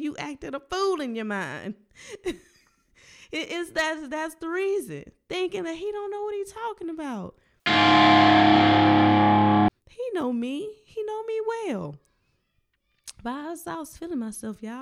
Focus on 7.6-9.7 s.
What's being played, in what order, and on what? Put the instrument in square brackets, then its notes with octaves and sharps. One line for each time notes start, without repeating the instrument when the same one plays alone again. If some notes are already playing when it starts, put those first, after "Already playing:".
[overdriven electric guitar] G#2 F4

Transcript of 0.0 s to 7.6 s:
you acted a fool in your mind. it is that's that's the reason. Thinking that he don't know what he's talking about.